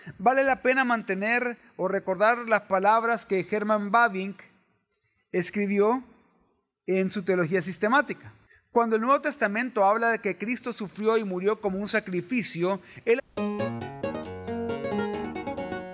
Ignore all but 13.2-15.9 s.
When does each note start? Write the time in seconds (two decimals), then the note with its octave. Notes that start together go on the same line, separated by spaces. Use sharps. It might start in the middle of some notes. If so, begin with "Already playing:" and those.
13.37 G#3 D#5
13.59 A#2 C#5
13.81 C#3 F#4
14.03 D#2 C#5
14.14 D#5
14.25 F#2
14.47 A#3
14.69 C#3 A#4
14.84 C#5
14.91 G#3
14.98 A#4
15.13 D#2 D#4
15.24 F#4
15.35 D#2 F#4
15.47 C#4
15.57 F#3 C#4
15.72 F#4